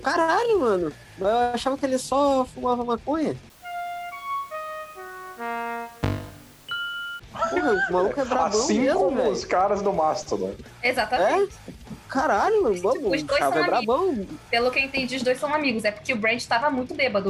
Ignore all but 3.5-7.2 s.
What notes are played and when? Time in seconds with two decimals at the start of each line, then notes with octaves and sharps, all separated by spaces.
3.65 F5
4.12 C#6
4.52 D#5
4.97 F#4
5.38 A#3
6.03 G1
6.69 F6 F#7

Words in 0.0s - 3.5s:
Caralho, mano. Eu achava que ele só fumava maconha.